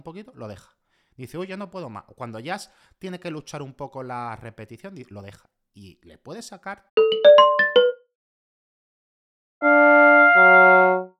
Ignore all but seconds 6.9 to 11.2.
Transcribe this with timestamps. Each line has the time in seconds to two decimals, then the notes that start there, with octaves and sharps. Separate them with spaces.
6.97 A4
7.12 F#7
7.25 D5
7.38 C6
7.59 A6
7.76 B4
9.63 D4 F5
10.36 F#3